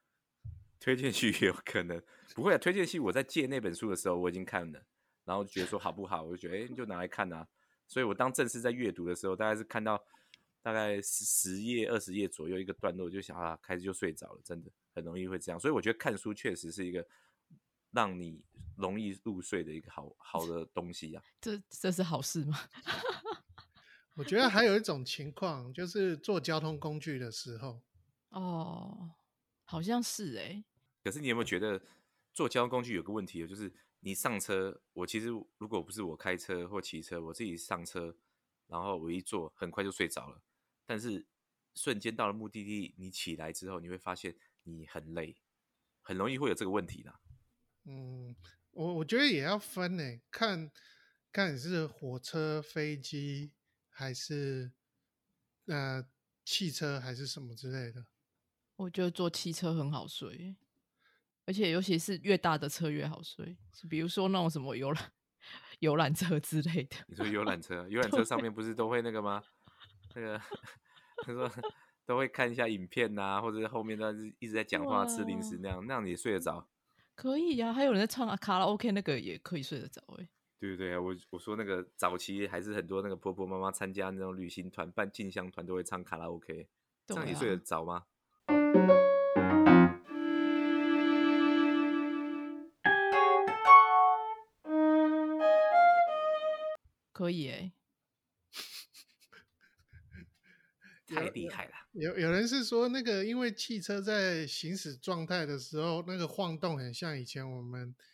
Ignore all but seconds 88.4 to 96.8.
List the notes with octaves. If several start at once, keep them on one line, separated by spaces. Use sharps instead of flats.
D4
F#3
C#5
F#2
D#4
F2
D4 E4
G4 G#5
F#4 G#4 C#5
A4 A5
F#5 C#6
D#4
D#5 G#5
F5
D#5